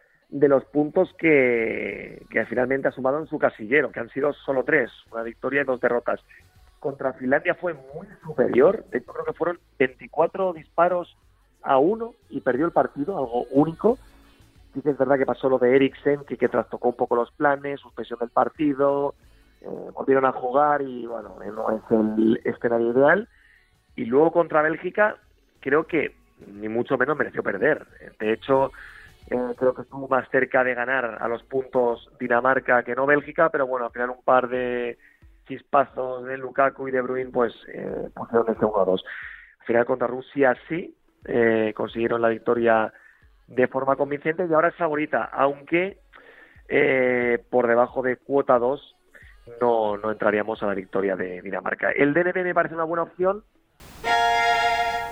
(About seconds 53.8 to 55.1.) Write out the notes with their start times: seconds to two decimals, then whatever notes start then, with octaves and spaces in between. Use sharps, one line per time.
54.03 A#4 F5 G#5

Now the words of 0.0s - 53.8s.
de los puntos que, finalmente ha sumado en su casillero, que han sido solo tres, una victoria y dos derrotas. Contra Finlandia fue muy superior, de hecho creo que fueron 24 disparos a uno y perdió el partido, algo único. Sí que es verdad que pasó lo de Eriksen, que, que trastocó un poco los planes, suspensión del partido, eh, volvieron a jugar y bueno, no es el escenario ideal. Y luego contra Bélgica, creo que ni mucho menos mereció perder. De hecho, eh, creo que estuvo más cerca de ganar a los puntos Dinamarca que no Bélgica, pero bueno, al final un par de chispazos de Lukaku y de Bruin pues eh, pusieron ese 1-2. Al final contra Rusia sí, eh, consiguieron la victoria de forma convincente y ahora es favorita, aunque eh, por debajo de cuota 2 no, no entraríamos a la victoria de Dinamarca. El DNB me parece una buena opción,